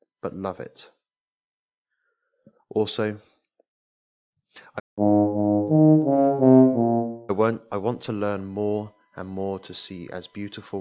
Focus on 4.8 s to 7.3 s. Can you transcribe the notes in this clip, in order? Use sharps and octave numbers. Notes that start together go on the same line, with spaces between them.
G#2
G#2
D#3
C#3
C3
A#2